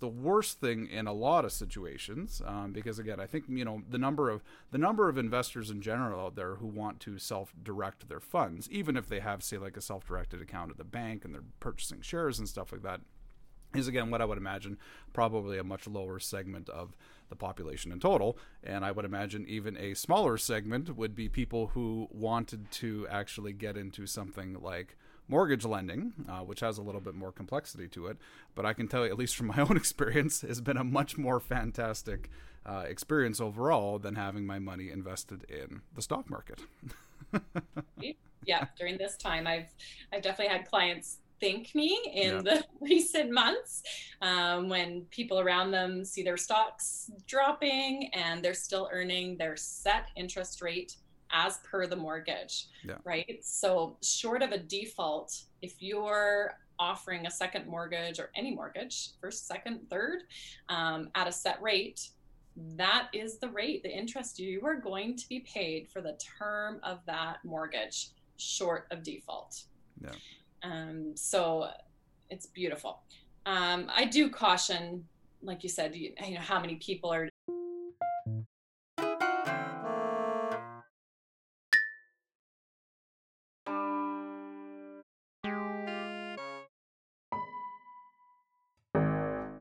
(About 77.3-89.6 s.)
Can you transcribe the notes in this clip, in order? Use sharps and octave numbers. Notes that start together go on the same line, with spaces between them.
F4
F5
A2
E4 F#4 G#4
D#4 F4 F#4 F#5
D3 E3 C4 C#4 G5
A3 A#3
A#2
A6 A#6
G3 D4
G#3 G4
F4
C#3 C#5
B5
G#1